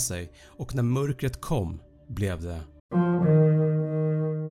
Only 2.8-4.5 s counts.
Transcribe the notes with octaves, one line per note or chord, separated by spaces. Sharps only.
F3
D#3
D#3